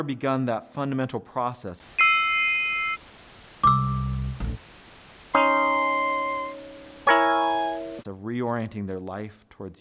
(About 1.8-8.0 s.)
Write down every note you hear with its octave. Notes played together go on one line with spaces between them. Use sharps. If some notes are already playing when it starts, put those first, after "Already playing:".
E6 C7 D#7
C2 D6 E6
A1 D2
C#4 D#4 C6
E4 A#4 C#5 G#5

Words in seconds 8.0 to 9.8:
of reorienting their life towards